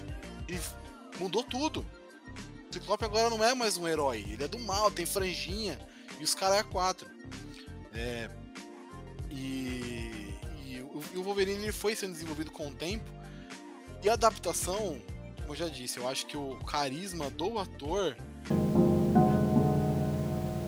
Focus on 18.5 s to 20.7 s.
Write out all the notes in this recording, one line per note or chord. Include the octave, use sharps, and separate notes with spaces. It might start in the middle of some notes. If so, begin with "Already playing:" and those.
Already playing: F#1 F2 D#3 G#3
F#1 F2 D#3 G#3
F1 F2 D3 G#3 F#5
D3 G#3